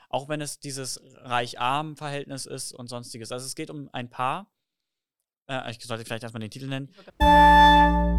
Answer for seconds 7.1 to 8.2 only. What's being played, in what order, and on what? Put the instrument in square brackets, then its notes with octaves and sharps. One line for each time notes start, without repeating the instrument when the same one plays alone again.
[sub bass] A#1 [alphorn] D4 [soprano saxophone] A5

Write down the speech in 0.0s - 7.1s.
Auch wenn es dieses Reich-Arm-Verhältnis ist und sonstiges. Also es geht um ein Paar, äh, ich sollte vielleicht erstmal den Titel nennen,